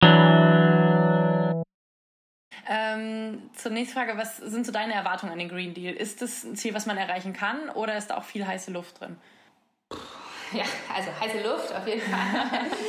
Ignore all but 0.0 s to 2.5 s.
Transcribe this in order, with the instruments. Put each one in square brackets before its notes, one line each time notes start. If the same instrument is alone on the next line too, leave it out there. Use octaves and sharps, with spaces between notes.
[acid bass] E3 [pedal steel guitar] F#3 D4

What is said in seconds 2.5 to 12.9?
Ähm, zur nächsten Frage, was sind so deine Erwartungen an den Green Deal? Ist das ein Ziel, was man erreichen kann oder ist da auch viel heiße Luft drin? Ja, also heiße Luft auf jeden Fall.